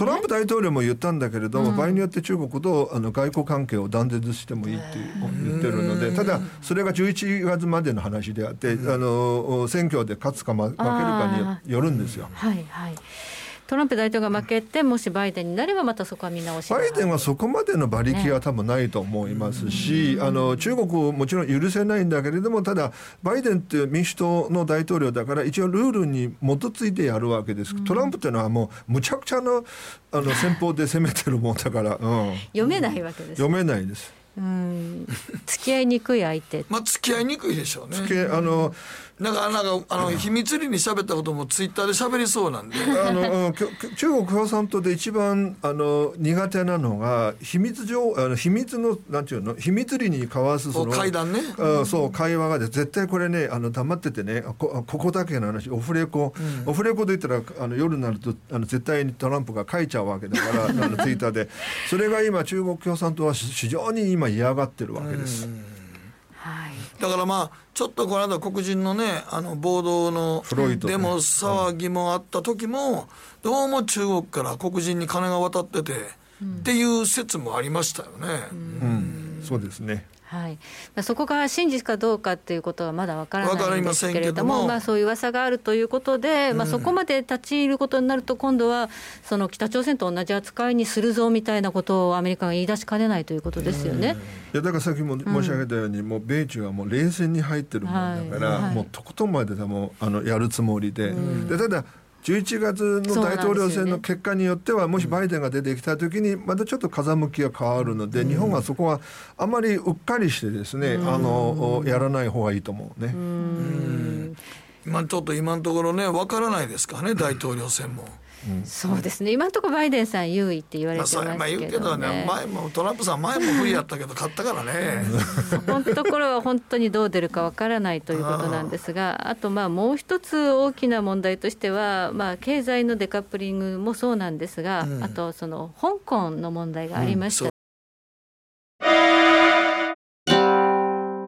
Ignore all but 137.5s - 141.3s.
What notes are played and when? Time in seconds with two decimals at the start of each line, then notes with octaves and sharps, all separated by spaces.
138.84 E4 D5 D#5 F5 F#5
140.27 G3 C4 F5 F#5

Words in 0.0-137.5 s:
トランプ大統領も言ったんだけれども、場合によって中国とあの外交関係を断絶してもいいって 言ってるので、ただ、それが11月までの話であって、あの選挙で勝つか負けるかによるんですよ。はいはい。トランプ大統領が負けて、もしバイデンになれば、またそこは見直しがバイデンはそこまでの馬力は多分ないと思いますし、あの中国もちろん許せないんだけれども、ただ、バイデンって民主党の大統領だから、一応ルールに基づいてやるわけです。トランプっていうのはもう、むちゃくちゃのあの戦法で攻めてるもんだから、うん、読めないわけです。読めないです。うん。付き合いにくい相手。まあ、付き合いにくいでしょうね。けあのなんか、なんか、あの、秘密裏に喋ったこともツイッターで喋りそうなんで。あの中国共産党で一番あの苦手なのが秘密上あの秘密のなんていうの？秘密裏に交わすそのお会談ね。あそう会話がで絶対これねあの黙っててねこここだけの話オフレコ、オフレコで言ったらあの夜になるとあの絶対にトランプが書いちゃうわけだから あのツイッターで。それが今中国共産党はし非常に今嫌がってるわけです。はい。だからまあ、ちょっとこの間黒人のね、あの、暴動のデモ騒ぎもあった時も、どうも中国から黒人に金が渡ってて、っていう説もありましたよね。うん、そうですね。はい、まあそこが真実かどうかっていうことはまだわからないんですけれども、けども。まあ、そういう噂があるということで、まあ、そこまで立ち入ることになると、今度はその北朝鮮と同じ扱いにするぞみたいなことをアメリカが言い出しかねないということですよね。いやだからさっきも申し上げたように、もう米中はもう冷戦に入ってるもんだから、はいはい。もうとことんまででもあのやるつもりで,、でただ 11月の大統領選の結果によっては、もしバイデンが出てきたときに、またちょっと風向きが変わるので、日本はそこは あまりうっかりしてですね、あのやらない方がいいと思うね。まあちょっと今のところね、わからないですからね、大統領選も。そうですね、今のところバイデンさん優位って言われまあ、てますそれまあ言うけけどどね。ね、前もトランプさん、前も不利やったけど、勝ったからね。そこのところは本当にどう出るかわからないということなんですが、 あとまあもう一つ大きな問題としては、まあ、経済のデカップリングもそうなんですが、あとその香港の問題がありましたね。